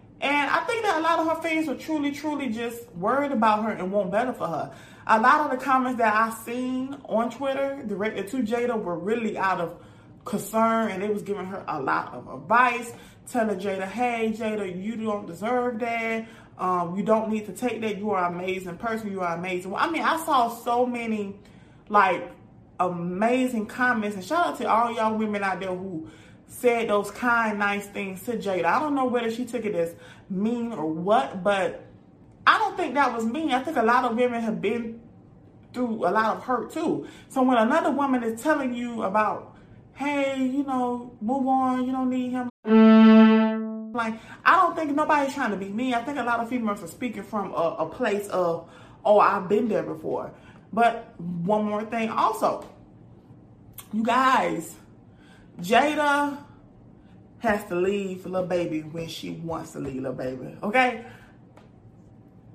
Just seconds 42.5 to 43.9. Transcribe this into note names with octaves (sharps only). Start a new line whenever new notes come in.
A3